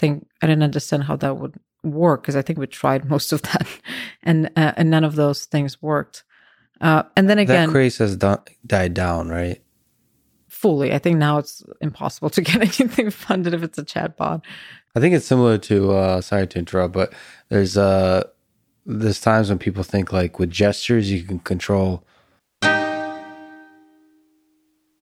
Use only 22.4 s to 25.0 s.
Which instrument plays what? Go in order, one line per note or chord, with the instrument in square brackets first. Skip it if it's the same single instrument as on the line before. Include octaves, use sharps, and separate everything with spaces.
[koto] D#4 G4 G5